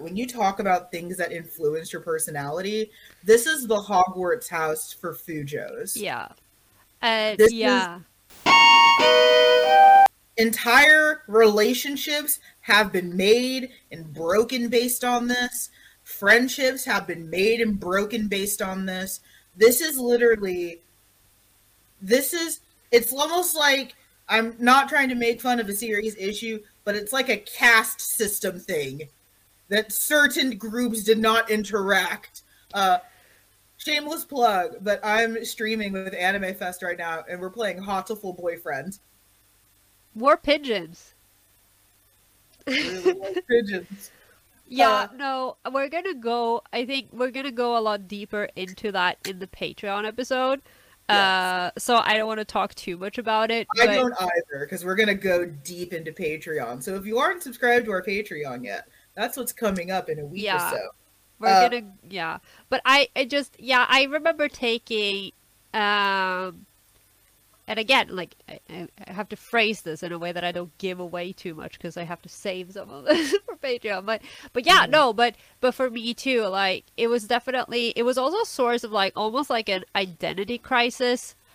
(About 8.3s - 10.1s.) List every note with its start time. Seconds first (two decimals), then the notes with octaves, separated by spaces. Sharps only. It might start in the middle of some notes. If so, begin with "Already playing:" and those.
8.46 A#5 C#6
9.00 B4 D#5
9.66 G5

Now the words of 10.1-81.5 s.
Entire relationships have been made and broken based on this. Friendships have been made and broken based on this. This is literally this is it's almost like I'm not trying to make fun of a serious issue, but it's like a caste system thing that certain groups did not interact. Uh shameless plug, but I'm streaming with Anime Fest right now and we're playing Hatoful Boyfriend. More pigeons. Really like pigeons. Yeah, Uh, no, we're gonna go. I think we're gonna go a lot deeper into that in the Patreon episode. Uh, so I don't want to talk too much about it. I but- don't either because we're gonna go deep into Patreon. So if you aren't subscribed to our Patreon yet, that's what's coming up in a week Yeah. or so. We're Uh, gonna yeah, but I I just yeah I remember taking um, and again like I, I have to phrase this in a way that I don't give away too much because I have to save some of this for Patreon. But but yeah Mhm. no but but for me too like it was definitely it was also a source of like almost like an identity crisis